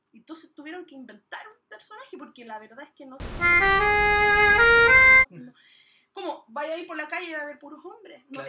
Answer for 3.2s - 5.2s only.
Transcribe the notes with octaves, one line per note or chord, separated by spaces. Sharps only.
F4
G4
G#4
A#4
C5